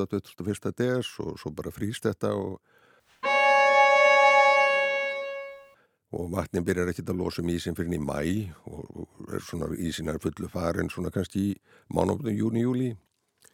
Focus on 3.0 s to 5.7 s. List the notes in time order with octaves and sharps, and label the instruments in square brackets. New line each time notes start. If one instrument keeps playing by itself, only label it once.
[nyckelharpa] C#5 [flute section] D5 G#5